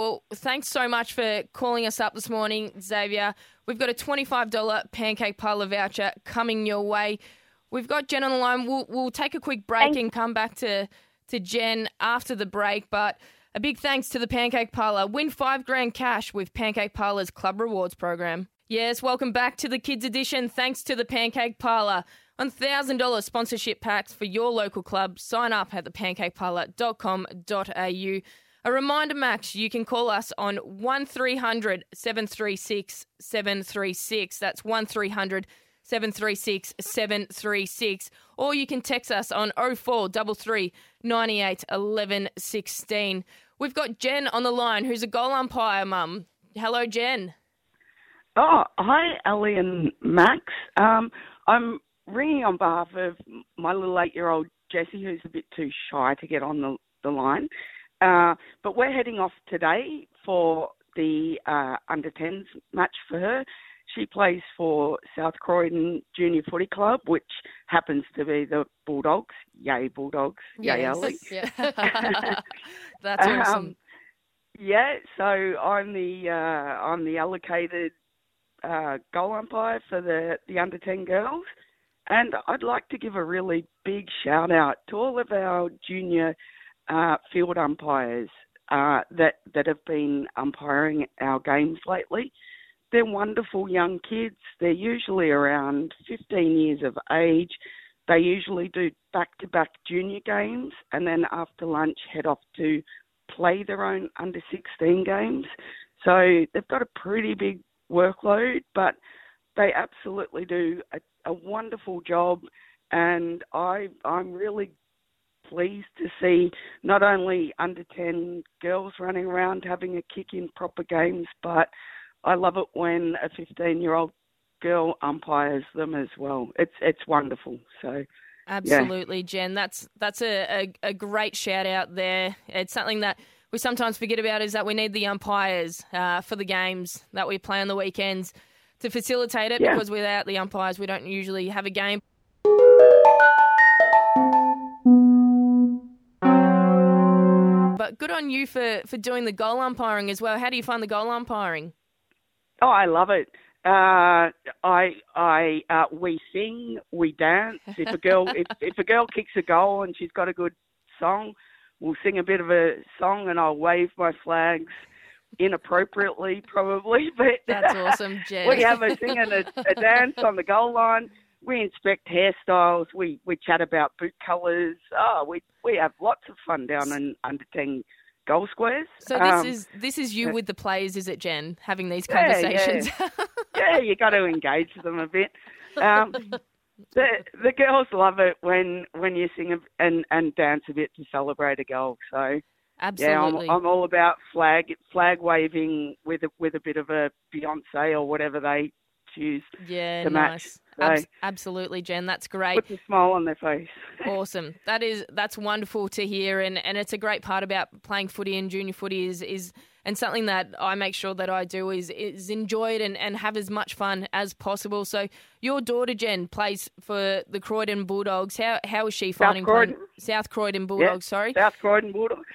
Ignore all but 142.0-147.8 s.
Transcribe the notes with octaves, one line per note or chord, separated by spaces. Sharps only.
G#4
B4
D#5
D5
A5
F#6
A5
A#6
E5
A5
C4
A5
B3
F#3 C4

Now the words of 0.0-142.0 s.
Well, thanks so much for calling us up this morning, Xavier. We've got a $25 pancake parlor voucher coming your way. We've got Jen on the line. We'll, we'll take a quick break Thanks. and come back to, to Jen after the break. But a big thanks to the Pancake Parlor. Win five grand cash with Pancake Parlor's Club Rewards program. Yes, welcome back to the Kids Edition. Thanks to the Pancake Parlor. On $1,000 sponsorship packs for your local club, sign up at thepancakeparlor.com.au. A reminder, Max, you can call us on 1300 736 736. That's 1300 736 736. Or you can text us on 0433 98 11 16. We've got Jen on the line, who's a goal umpire, mum. Hello, Jen. Oh, hi, Ellie and Max. Um, I'm ringing on behalf of my little eight-year-old Jessie, who's a bit too shy to get on the, the line. Uh, but we're heading off today for the uh, under 10s match for her. She plays for South Croydon Junior Footy Club, which happens to be the Bulldogs. Yay, Bulldogs. Yay, Ellie. Yeah. That's awesome. Um, yeah, so I'm the uh, I'm the allocated uh, goal umpire for the the under ten girls, and I'd like to give a really big shout out to all of our junior uh, field umpires uh, that that have been umpiring our games lately. They're wonderful young kids. They're usually around 15 years of age. They usually do back to back junior games and then after lunch head off to play their own under 16 games. So they've got a pretty big workload, but they absolutely do a, a wonderful job. And I, I'm really pleased to see not only under 10 girls running around having a kick in proper games, but I love it when a 15 year old girl umpires them as well. It's it's wonderful. So Absolutely, Jen. That's that's a, a, a great shout out there. It's something that we sometimes forget about is that we need the umpires uh, for the games that we play on the weekends to facilitate it Yeah. because without the umpires we don't usually have a game.